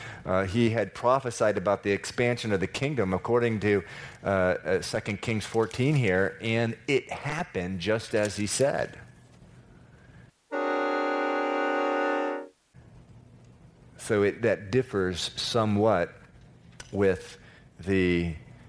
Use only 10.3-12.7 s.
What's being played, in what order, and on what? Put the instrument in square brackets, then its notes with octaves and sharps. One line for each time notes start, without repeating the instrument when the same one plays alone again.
[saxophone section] C4 D4 F#4 G#4 A#4 C#5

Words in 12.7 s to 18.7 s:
So it, that differs somewhat with the